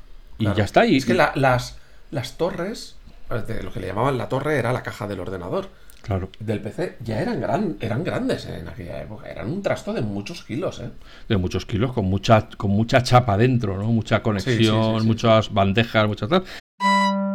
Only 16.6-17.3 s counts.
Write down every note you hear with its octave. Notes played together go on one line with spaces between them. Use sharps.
G3 B5